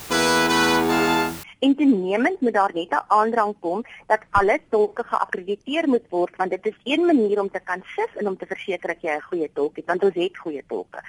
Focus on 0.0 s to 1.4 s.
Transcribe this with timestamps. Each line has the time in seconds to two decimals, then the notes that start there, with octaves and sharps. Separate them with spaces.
0.10 E2 A#3 E4 B4
0.49 A3 B4
0.89 G#3 F5 A5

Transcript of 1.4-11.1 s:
En toenemend moet daar net 'n aandrang kom dat alle tolke geakkrediteer moet word want dit is een manier om te kan sif en om te verseker dat jy 'n goeie tolk het want ons het goeie tolke.